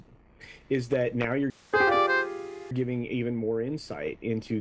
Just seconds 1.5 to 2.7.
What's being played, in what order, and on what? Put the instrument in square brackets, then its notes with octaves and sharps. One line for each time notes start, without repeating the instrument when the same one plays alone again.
[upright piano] G#4 [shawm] C5
[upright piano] G4
F4
[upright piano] G4 [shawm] D5
[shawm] C5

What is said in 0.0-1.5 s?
yeah is that now you're